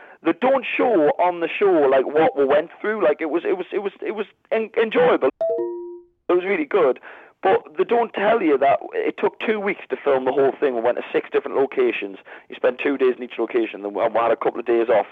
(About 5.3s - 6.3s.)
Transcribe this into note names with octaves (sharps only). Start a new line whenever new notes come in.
E5
A#4
F4